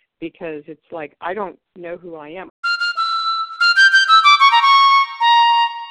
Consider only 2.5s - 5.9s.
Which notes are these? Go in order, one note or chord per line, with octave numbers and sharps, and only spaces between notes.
F6
F6
E6
F6
G6
G6
E6
D6
C#6
A#5
C#6
A#5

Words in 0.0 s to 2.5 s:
because it's like I don't know who I am.